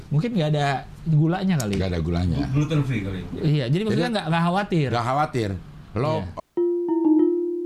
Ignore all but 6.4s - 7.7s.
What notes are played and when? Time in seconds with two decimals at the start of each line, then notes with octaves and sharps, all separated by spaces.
6.57 F4
6.89 E4
7.05 D#4
7.19 F4